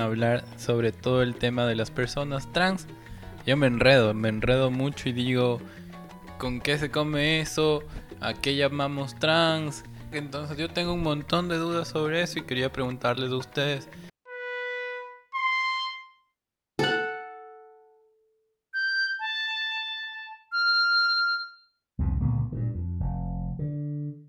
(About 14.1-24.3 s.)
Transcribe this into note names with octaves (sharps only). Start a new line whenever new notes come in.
B4
C6
A4 F#5
G6
A5
F6
C2 F2 G#2 B2
C#2 A#2 D3 B3
G2 A#2 D#3
F2
F1
D3